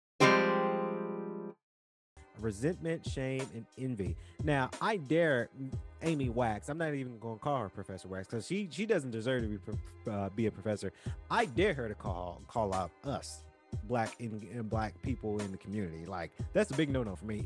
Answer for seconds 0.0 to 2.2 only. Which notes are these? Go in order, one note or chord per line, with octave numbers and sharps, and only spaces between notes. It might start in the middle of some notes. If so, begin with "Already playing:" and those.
F3 G3 G#3 C4 G4 C5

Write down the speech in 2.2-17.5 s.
resentment, shame, and envy. Now, I dare Amy Wax. I'm not even going to call her Professor Wax because she she doesn't deserve to be uh, be a professor. I dare her to call call out us black and, black people in the community. Like that's a big no-no for me.